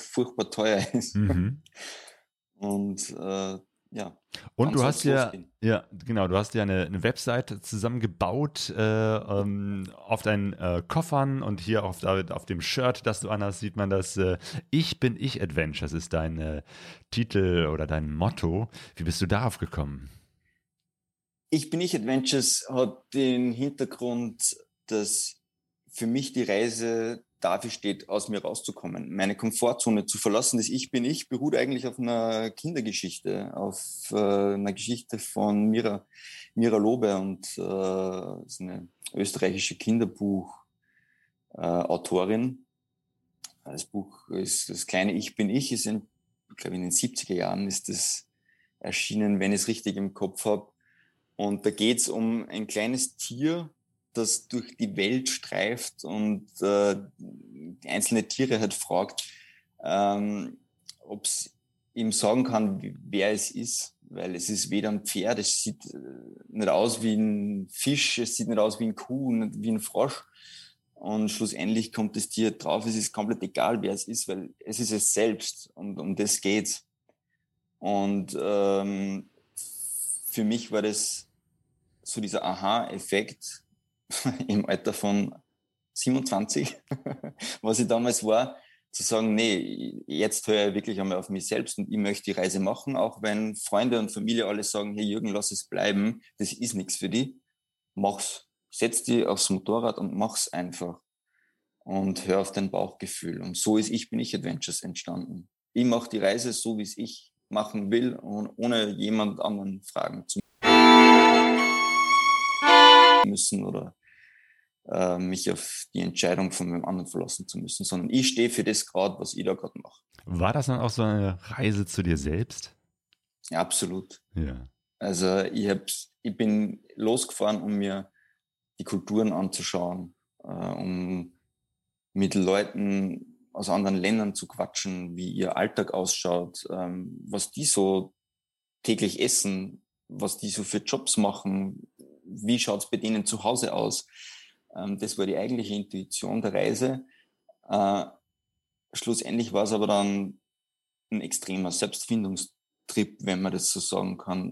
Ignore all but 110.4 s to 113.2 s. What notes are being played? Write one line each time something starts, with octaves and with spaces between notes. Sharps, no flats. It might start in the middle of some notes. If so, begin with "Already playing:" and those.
B3 E4 G4 A4 F5 E6
C#6
D4 F4 B4